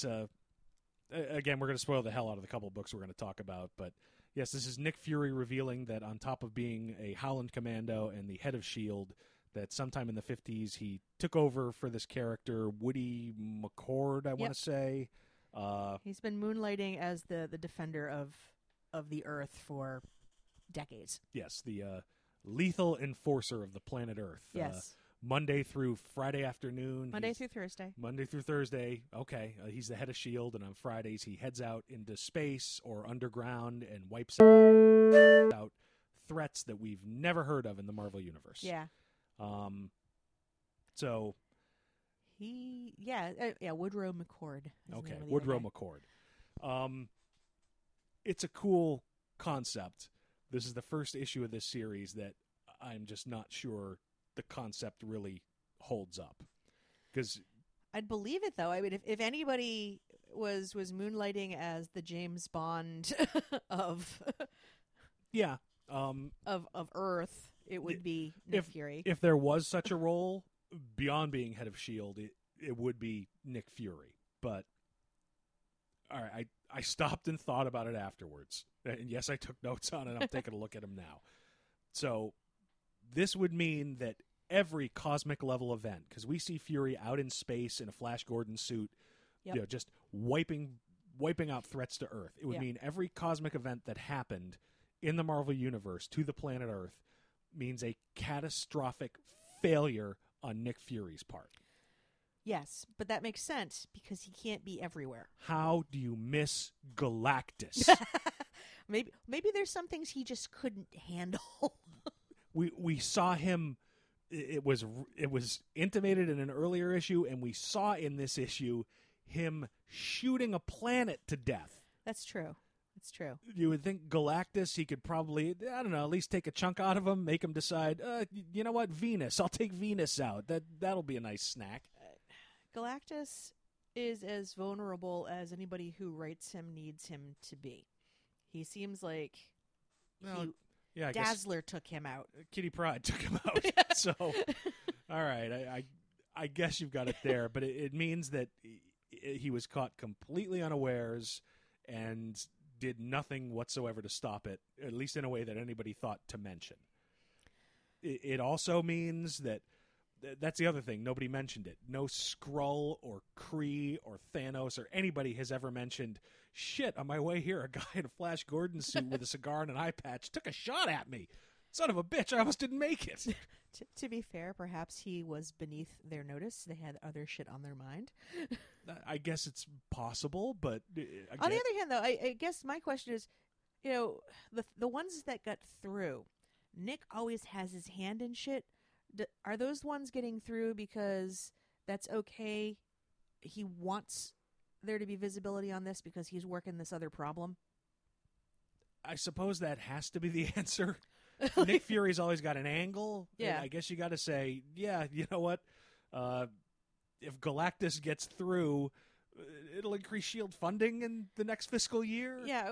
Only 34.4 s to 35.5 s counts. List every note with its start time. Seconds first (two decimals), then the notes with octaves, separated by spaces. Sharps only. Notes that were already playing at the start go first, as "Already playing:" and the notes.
Already playing: A3 E5
35.13 D5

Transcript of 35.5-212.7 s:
out threats that we've never heard of in the Marvel Universe. Yeah. Um, so, He yeah, uh, yeah, Woodrow McCord. is okay, Woodrow. McCord. Um, it's a cool concept. This is the first issue of this series that I'm just not sure the concept really holds up. Because I'd believe it though. I mean if, if anybody was was moonlighting as the James Bond of yeah, um, of of Earth, it would be Nick if Fury. if there was such a role beyond being head of Shield, it it would be Nick Fury. But all right, I I stopped and thought about it afterwards, and yes, I took notes on it. I'm taking a look at him now. So this would mean that every cosmic level event, because we see Fury out in space in a Flash Gordon suit, Yep. you know, just wiping wiping out threats to Earth. It would Yeah. mean every cosmic event that happened in the Marvel universe to the planet Earth means a catastrophic failure on Nick Fury's part. Yes, but that makes sense because he can't be everywhere. How do you miss Galactus? Maybe maybe there's some things he just couldn't handle. we we saw him it was it was intimated in an earlier issue and we saw in this issue him shooting a planet to death. That's true. That's true. You would think Galactus, he could probably, I don't know, at least take a chunk out of him, make him decide, uh, you know what, Venus, I'll take Venus out. That that'll be a nice snack. Galactus is as vulnerable as anybody who writes him needs him to be. He seems like Well, he, Yeah, I Dazzler took him out. Uh, Kitty Pryde took him out. so, all right, I, I I guess you've got it there, but it, it means that he, he was caught completely unawares and did nothing whatsoever to stop it, at least in a way that anybody thought to mention. It, it also means that th- that's the other thing. Nobody mentioned it. No Skrull or Kree or Thanos or anybody has ever mentioned. Shit! On my way here, a guy in a Flash Gordon suit with a cigar and an eye patch took a shot at me. Son of a bitch! I almost didn't make it. T- to be fair, perhaps he was beneath their notice. They had other shit on their mind. I guess it's possible, but uh, On the other hand, though, I, I guess my question is, you know, the the ones that got through, Nick always has his hand in shit. D- are those ones getting through because that's okay? He wants there to be visibility on this because he's working this other problem. I suppose that has to be the answer. Nick Fury's always got an angle. Yeah. I guess you got to say, yeah, you know what? Uh, if Galactus gets through, it'll increase Shield funding in the next fiscal year. Yeah,